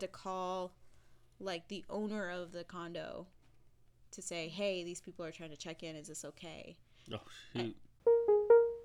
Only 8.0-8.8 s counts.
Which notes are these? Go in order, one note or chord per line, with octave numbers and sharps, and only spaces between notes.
A#4
G#4
A#4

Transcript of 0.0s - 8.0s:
to call like the owner of the condo to say, "Hey, these people are trying to check in. Is this okay?" Oh, shoot.